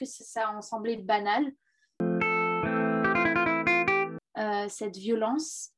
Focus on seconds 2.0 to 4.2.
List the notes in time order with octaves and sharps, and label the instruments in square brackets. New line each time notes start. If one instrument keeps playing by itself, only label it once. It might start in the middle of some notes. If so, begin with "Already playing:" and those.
Already playing: [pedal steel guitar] F3 A3 C4
A4
E3 A3 C4
G4
F4
E4
F4
E4
F4
G4